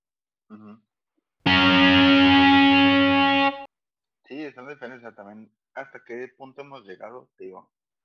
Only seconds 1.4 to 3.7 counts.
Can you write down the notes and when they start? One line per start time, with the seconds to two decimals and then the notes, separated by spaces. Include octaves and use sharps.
1.47 C#4 A#4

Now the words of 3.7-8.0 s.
Sí, esa es la diferencia también. ¿Hasta qué punto hemos llegado, te digo,